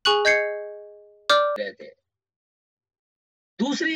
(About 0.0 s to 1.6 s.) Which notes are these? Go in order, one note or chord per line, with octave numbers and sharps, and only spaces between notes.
G#4 G#5 C#6 F#6 F#7
D#5 G6 G#6 C7 C#7
D5 D6 F6 G6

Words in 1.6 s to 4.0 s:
रहते हैं। दूसरी